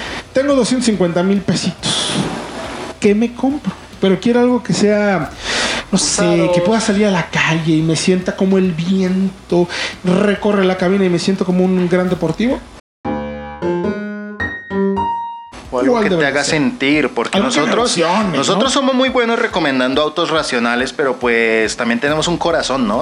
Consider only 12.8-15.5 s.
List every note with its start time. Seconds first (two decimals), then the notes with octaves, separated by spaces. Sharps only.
13.05 D2
13.62 F3
13.84 G#3
14.40 A#6
14.70 G3
14.96 A#5